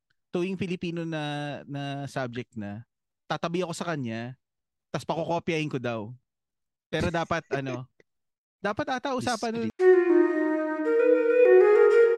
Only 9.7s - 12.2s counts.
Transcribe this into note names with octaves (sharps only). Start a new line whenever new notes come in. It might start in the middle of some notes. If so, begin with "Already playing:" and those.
F#4
F4
D#4
A#4
B4
A#4
B4
F#4
G#4
A#4
A#4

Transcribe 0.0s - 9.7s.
tuwing Filipino na, na subject na, tatabi ako sa kanya, tapos pakokopyahin ko daw. Pero dapat ano, dapat ata usapan Discreet.